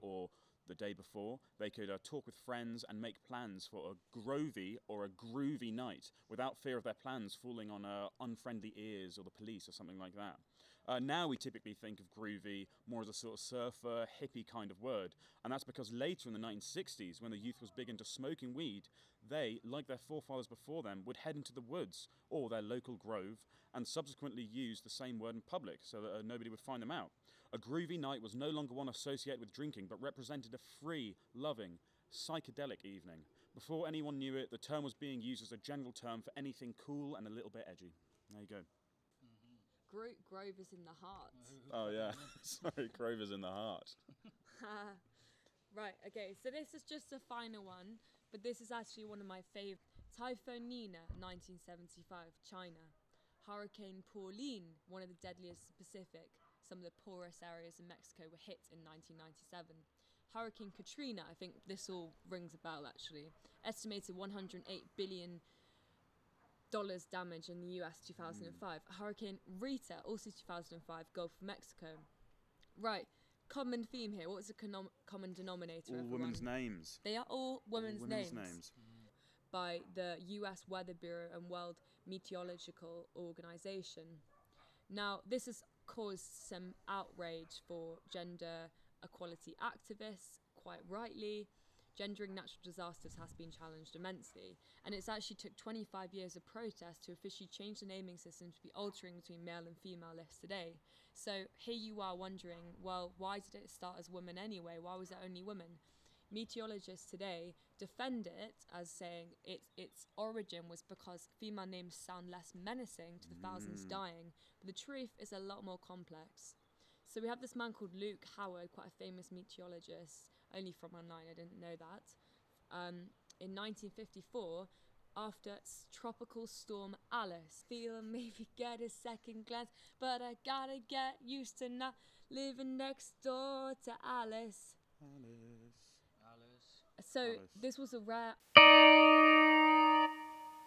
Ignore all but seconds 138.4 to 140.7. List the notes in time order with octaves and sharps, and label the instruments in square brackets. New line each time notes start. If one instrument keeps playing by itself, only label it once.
[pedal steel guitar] D#4 D5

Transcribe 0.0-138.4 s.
or the day before, they could uh, talk with friends and make plans for a grovy or a groovy night without fear of their plans falling on uh, unfriendly ears or the police or something like that. Uh, now we typically think of groovy more as a sort of surfer, hippie kind of word, and that's because later in the 1960s, when the youth was big into smoking weed, they, like their forefathers before them, would head into the woods or their local grove and subsequently use the same word in public so that uh, nobody would find them out. A groovy night was no longer one associated with drinking, but represented a free, loving, psychedelic evening. Before anyone knew it, the term was being used as a general term for anything cool and a little bit edgy. There you go. Gro- grove is in the heart. Oh yeah, sorry, Grover's in the heart. Right, okay, so this is just a final one, but this is actually one of my favourite. Typhoon Nina, 1975, China. Hurricane Pauline, one of the deadliest in the Pacific. Some of the poorest areas in Mexico were hit in 1997. Hurricane Katrina, I think this all rings a bell actually. Estimated 108 billion dollars damage in the US 2005. Hmm. Hurricane Rita, also 2005, Gulf of Mexico. Right, common theme here. What's the conom- common denominator? All everyone? women's names. They are all women's, All women's names, names. by the US Weather Bureau and World Meteorological Organization. Now, this has caused some outrage for gender equality activists, quite rightly. Gendering natural disasters has been challenged immensely, and it's actually took 25 years of protest to officially change the naming system to be altering between male and female lists today. So here you are wondering, well, why did it start as women anyway? Why was it only women? Meteorologists today defend it as saying its its origin was because female names sound less menacing to the thousands mm. dying, but the truth is a lot more complex. So we have this man called Luke Howard, quite a famous meteorologist, only from online, I didn't know that. Um, in 1954, after tropical storm Alice, feel maybe get a second glance, but I gotta get used to not living next door to Alice. Alice. Alice. So Alice. this was a rare